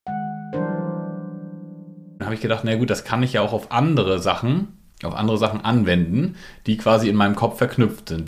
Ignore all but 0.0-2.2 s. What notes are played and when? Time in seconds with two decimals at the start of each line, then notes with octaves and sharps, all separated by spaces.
0.07 D#3 G#3 F#5
0.53 E3 F#3 G3 D4 A#4 C5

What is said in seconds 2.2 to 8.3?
Und habe ich gedacht, na gut, das kann ich ja auch auf andere Sachen, auf andere Sachen anwenden, die quasi in meinem Kopf verknüpft sind.